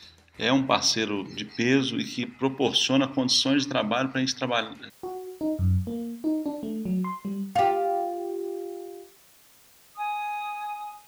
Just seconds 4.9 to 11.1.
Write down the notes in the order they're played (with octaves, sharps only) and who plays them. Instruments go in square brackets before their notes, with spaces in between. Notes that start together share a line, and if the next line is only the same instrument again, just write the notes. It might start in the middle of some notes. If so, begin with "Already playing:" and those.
[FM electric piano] F#4
D#4
F#2
A#3
D#4
D4
A3
F#3
C6
G3
[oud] F4 G4
[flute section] G#5 D#6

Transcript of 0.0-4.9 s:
é um parceiro de peso e que proporciona condições de trabalho para a gente trabalhar,